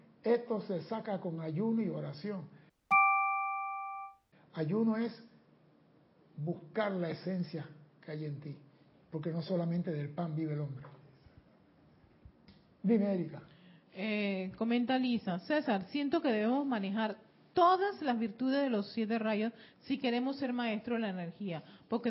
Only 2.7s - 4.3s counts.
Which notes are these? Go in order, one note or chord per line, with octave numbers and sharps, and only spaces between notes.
G5 D6 D7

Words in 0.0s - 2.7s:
esto se saca con ayuno y oración.